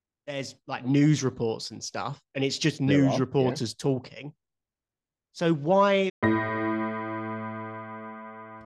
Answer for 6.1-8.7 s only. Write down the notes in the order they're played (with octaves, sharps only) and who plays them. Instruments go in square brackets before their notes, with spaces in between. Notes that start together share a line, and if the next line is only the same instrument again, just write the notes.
[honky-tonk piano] A2 A#6